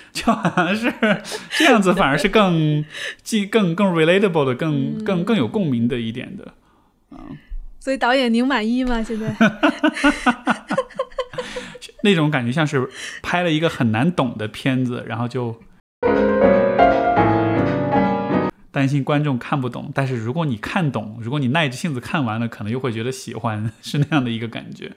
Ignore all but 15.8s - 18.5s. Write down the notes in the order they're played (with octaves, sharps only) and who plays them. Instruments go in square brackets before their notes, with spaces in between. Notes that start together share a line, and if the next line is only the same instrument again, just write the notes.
[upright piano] G#3 C#4 F4 A#4 [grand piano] B4
[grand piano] C5
C5
[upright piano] B2 G3 A#3 [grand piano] C#5
[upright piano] A#3 C#4 E4 G4 C5 [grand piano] F5
[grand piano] F5
F5
[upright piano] A2 F3 A#3 D#4 [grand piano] G#5
[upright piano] C#3 F#3 B3 D4
[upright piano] G3 A#3 C#4 [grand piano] G#5
[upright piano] D3 F#3 B3 D#4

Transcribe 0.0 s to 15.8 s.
就好像是这样子，反而是更 既更更 relatable 的，更更更有共鸣的一点的，嗯。所以导演，您满意吗？现在？那种感觉像是拍了一个很难懂的片子，然后就